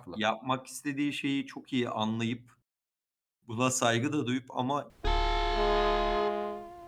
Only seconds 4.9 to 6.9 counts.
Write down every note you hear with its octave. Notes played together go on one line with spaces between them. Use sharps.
D1 F4 G#4 A5
G#3